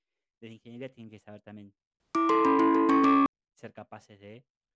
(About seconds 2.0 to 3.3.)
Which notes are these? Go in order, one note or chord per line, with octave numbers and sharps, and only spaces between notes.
E4 D6
A4 C6
C#4 B5
E4 C6
A4
C#4 C#6
C#4 D6